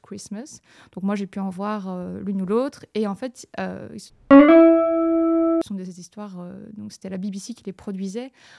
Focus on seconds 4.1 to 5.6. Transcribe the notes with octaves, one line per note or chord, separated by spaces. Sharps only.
C#4
D4
E4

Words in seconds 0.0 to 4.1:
Christmas. Donc moi j'ai pu en voir euh, l'une ou l'autre et en fait euh, ce